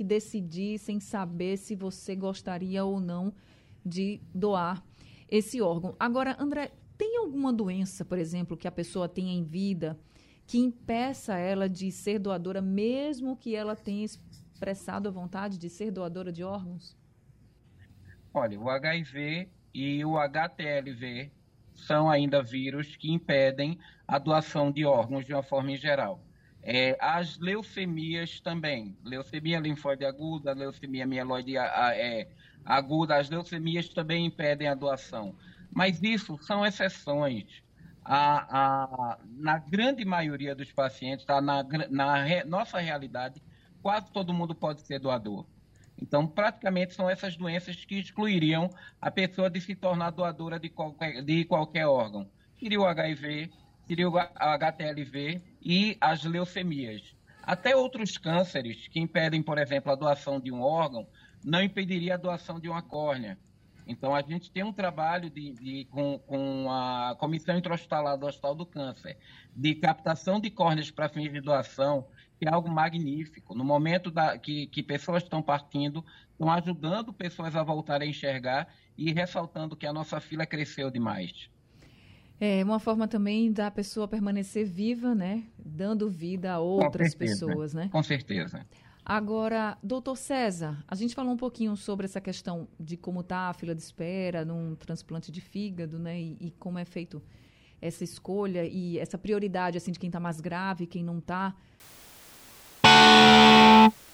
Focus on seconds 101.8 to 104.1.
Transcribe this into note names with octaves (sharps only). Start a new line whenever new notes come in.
A3 F#5